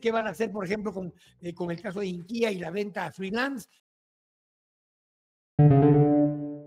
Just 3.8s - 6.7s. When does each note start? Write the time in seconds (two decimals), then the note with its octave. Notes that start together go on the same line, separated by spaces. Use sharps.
5.59 D3
5.70 C#3
5.82 D3
5.94 D3